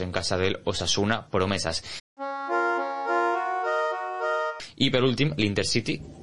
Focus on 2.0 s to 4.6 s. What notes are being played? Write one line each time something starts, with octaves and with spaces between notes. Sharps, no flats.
C#4
F4 A#4
C#4
F4 A#4
F#4
A#4 D#5
F#4
A#4 D#5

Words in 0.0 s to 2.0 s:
en casa del Osasuna Promeses